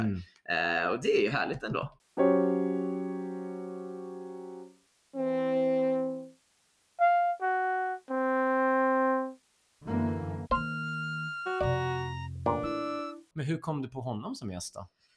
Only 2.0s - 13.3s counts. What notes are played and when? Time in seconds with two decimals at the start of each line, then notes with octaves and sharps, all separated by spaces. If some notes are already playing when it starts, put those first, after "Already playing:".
2.17 F#3 C#4 G4 C5 C#5
5.16 E3 C4
7.00 F5
7.41 F#4
8.11 C4
9.84 F#2 D3 E3 A#3
10.51 D#3 A#3 C5 F6
11.46 F#4
11.61 F2 C3 D5 A#5
12.46 A1 A#2 D4
12.63 E4 E6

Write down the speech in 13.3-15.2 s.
Men hur kom du på honom som gäst då?